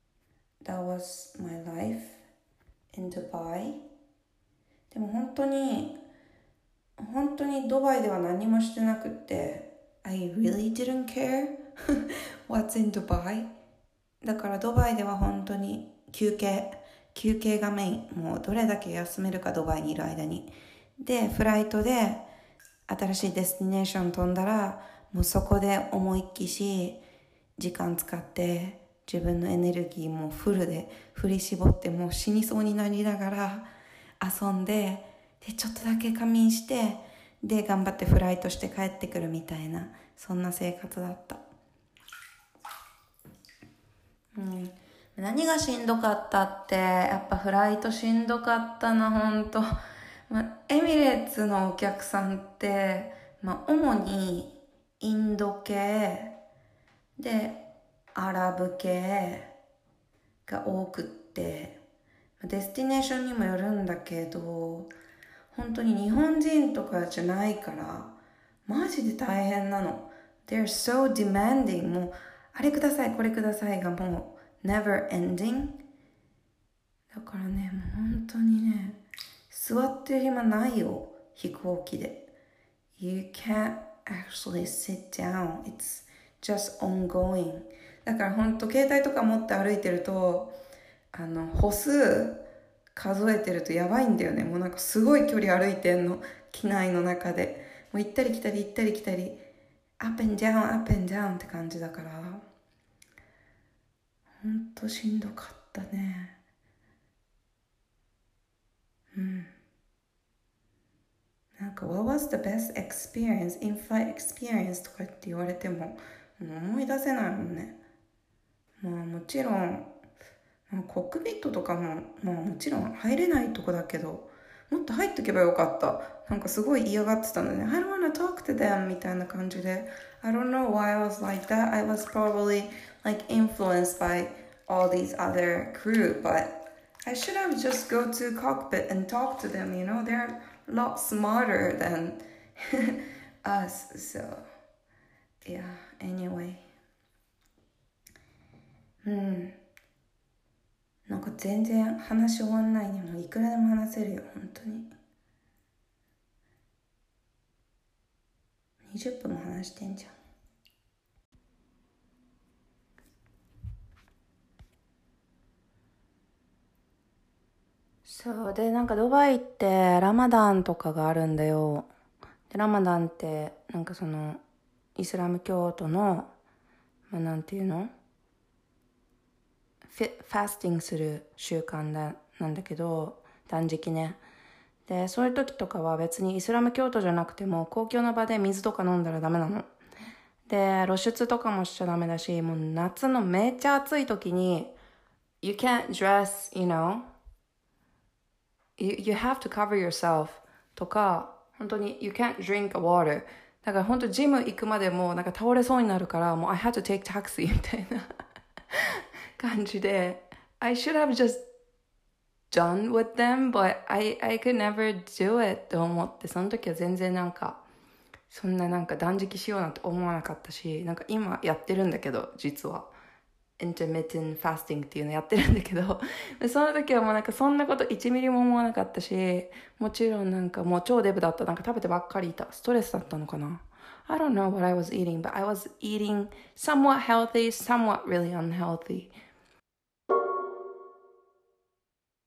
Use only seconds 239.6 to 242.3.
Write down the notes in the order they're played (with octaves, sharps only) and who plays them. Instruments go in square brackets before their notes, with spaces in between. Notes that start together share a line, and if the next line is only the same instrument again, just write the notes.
[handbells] F#4 G4 A#4 D5 F5 C#6